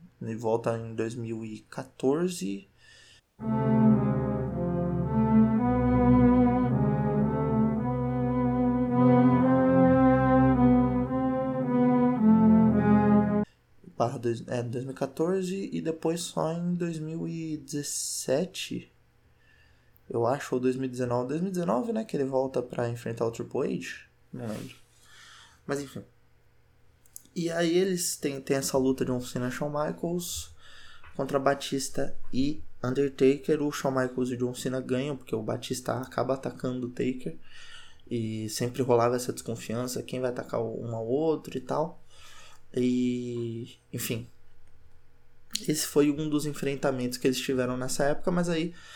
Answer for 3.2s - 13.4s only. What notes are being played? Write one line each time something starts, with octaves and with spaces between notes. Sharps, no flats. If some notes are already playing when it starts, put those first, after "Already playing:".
D2 C3 A3
G#3
D2 C3 F3
A3
C2 B2 B3
D2 C3 G#3
A3
C2 C3 B3
F2 C3 B3
C4
C2 C3
B3
D2 C3 C4
B3
F2 C3 A3
G#3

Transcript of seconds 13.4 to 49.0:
barra dois, é, 2014 e depois só em 2017 eu acho ou 2019 2019 né que ele volta para enfrentar o Triple H? Não lembro. Mas enfim e aí eles têm, têm essa luta de um Cena Shawn Michaels contra Batista e Undertaker. O Shawn Michaels e John Cena ganham porque o Batista acaba atacando o Taker. E sempre rolava essa desconfiança quem vai atacar um ao outro e tal. E, enfim. Esse foi um dos enfrentamentos que eles tiveram nessa época, mas aí